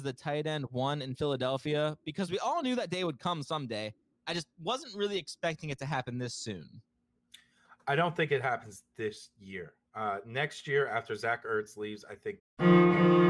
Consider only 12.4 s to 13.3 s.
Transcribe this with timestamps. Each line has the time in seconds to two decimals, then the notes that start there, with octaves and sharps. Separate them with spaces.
12.60 D#3 F3
12.92 D#3 F3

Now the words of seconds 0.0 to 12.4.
the tight end one in Philadelphia? Because we all knew that day would come someday. I just wasn't really expecting it to happen this soon. I don't think it happens this year. Uh, next year, after Zach Ertz leaves, I think